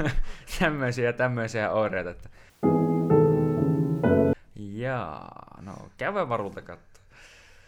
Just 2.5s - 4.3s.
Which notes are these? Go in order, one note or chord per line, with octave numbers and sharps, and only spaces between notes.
G#1 G#2 E3 B3 G#4
E1 D#2 D#3 G#3 B3 A4
D#2 C#3 E3
F#1 F#2 C#3 F#3 A3 B4